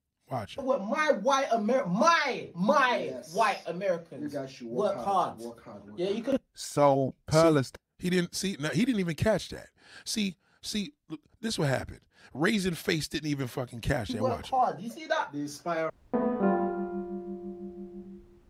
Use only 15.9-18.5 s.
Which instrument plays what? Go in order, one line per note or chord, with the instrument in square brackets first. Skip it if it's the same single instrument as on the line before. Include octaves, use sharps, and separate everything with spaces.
[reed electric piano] A3 B3
G3 F4